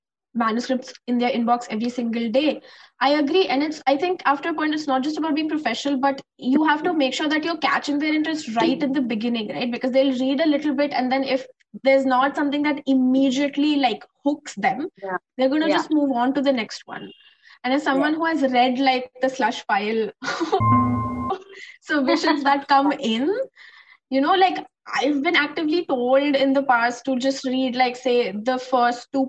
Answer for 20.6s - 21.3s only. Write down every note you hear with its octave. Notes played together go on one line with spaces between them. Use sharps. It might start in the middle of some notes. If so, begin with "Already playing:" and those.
Already playing: A2 C6
B3